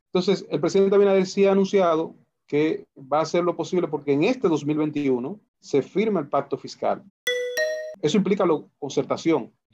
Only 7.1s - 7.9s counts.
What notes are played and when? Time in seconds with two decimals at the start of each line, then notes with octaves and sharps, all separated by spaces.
7.27 B4 B6
7.57 D#5 A#6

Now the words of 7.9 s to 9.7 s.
Eso implica la concertación,